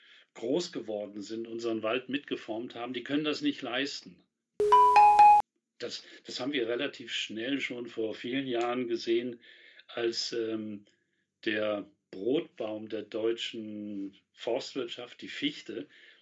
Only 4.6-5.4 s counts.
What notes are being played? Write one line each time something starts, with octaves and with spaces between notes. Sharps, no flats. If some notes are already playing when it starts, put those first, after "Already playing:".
Already playing: G#4
B5
G#5
G#5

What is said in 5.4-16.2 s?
Das, das haben wir relativ schnell schon vor vielen Jahren gesehen, als ähm, der Brotbaum der deutschen Forstwirtschaft, die Fichte,